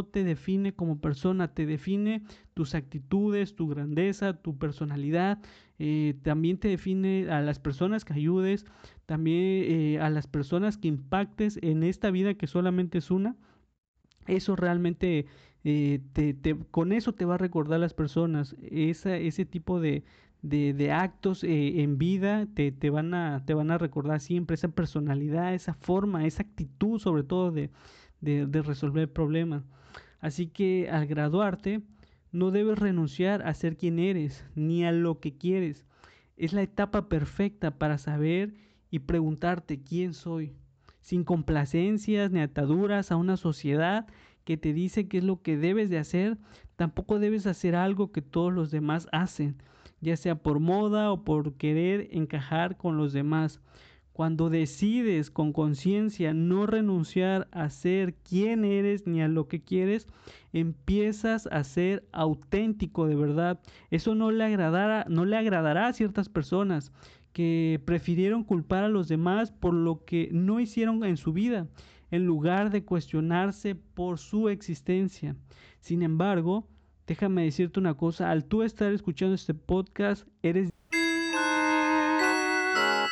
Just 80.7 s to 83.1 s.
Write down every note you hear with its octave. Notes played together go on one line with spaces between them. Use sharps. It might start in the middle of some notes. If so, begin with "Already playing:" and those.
E4 G#6 C7 E7
D#4 C5 A5 F#6 E7
F#4 B6 E7
G#3 C#4 A#4 E6 B6